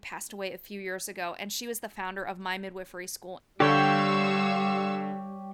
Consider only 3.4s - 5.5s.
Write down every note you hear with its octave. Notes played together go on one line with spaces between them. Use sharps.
D3 G3 G4 C#5 F5 G5 C#6 E6